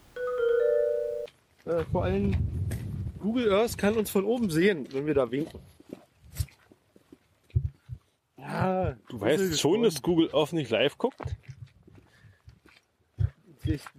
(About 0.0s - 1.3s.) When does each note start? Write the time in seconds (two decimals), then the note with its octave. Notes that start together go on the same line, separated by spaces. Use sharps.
0.16 B4
0.27 D#6
0.38 A#4
0.49 B4
0.60 D5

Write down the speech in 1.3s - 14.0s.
Äh, vor allem Google Earth kann uns von oben sehen, wenn wir da winken. Ja, Du weißt schon, dass Google Earth nicht live guckt? Ich